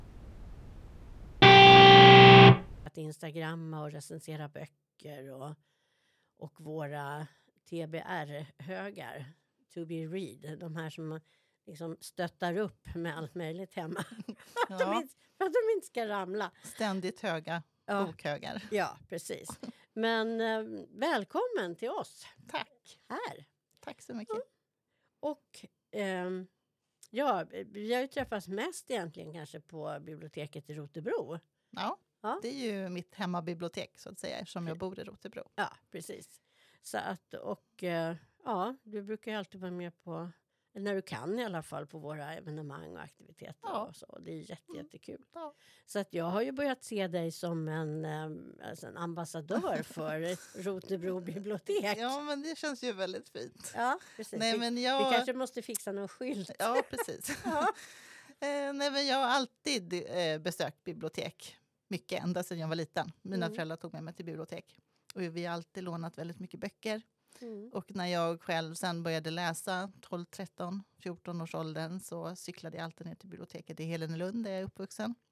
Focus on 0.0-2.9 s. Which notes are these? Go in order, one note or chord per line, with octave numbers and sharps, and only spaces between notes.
B1 G4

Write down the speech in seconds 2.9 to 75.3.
att instagramma och recensera böcker och, och våra TBR-högar, to be read, de här som liksom stöttar upp med allt möjligt hemma. för, att de Ja, inte, för att de inte ska ramla. ständigt höga Ja, bokhögar. ja precis. Men eh, välkommen till oss Tack. här. Tack så mycket. Och ehm, ja, vi har ju träffats mest egentligen kanske på biblioteket i Rotebro. Ja, Ja. det är ju mitt hemmabibliotek så att säga eftersom jag bor i Rotebro. Ja, precis. Så att, och eh, ja, du brukar ju alltid vara med på, när du kan i alla fall, på våra evenemang och aktiviteter. Ja. Och så. Det är jätte, Mm. jättekul. Ja. Så att jag har ju börjat se dig som en, ehm, alltså en ambassadör för Rotebro bibliotek. ja, men det känns ju väldigt fint. Ja, precis. Nej, vi, men vi jag... kanske måste fixa någon skylt. Ja, precis. Ja. Eh, Nej, men jag har alltid eh, besökt bibliotek. Mycket, ända sedan jag var liten. Mina Mm. föräldrar tog med mig till bibliotek. Och vi har alltid lånat väldigt mycket böcker. Mm. Och när jag själv sen började läsa, 12, 13, 14 års åldern så cyklade jag alltid ner till biblioteket i Helenelund där jag är uppvuxen